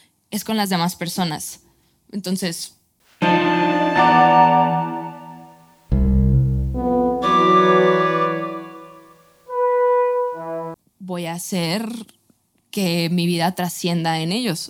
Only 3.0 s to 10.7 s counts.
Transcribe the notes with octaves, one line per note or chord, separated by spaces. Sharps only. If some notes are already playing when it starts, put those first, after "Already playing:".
F3 D4 D#4 A5
E3 B3 D5 F#5 A#5 A6
C2
F2 B3
E3 F#3 B4 C#5 D5 D6
B4
E3